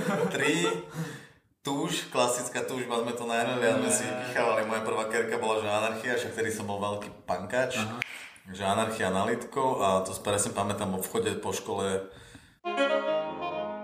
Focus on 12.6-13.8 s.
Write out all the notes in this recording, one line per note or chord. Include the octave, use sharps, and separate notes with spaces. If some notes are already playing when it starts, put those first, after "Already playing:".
G#3 F4
C#4
G#3 D#4
D#3 D#4
F2
F4
G#3 D#4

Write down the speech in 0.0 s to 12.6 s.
tri, túž, klasická túžba sme to najmeli a sme si vypichávali. Moja prvá kerka bola, že anarchia, však vtedy som bol veľký pankač, že anarchia na a to si presne pamätám, vo vchode po škole